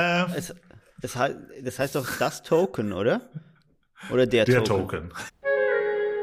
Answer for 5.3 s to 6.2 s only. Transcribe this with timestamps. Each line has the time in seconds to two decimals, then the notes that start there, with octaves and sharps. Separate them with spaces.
5.45 G#4 C#5
5.57 C5
5.67 B4
5.73 A#4